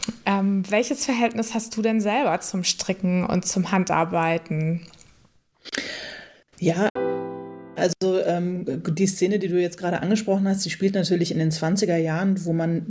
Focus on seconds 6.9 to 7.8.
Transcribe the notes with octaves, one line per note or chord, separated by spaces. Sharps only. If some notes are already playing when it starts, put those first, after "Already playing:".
A2 F3 C4 G4 B4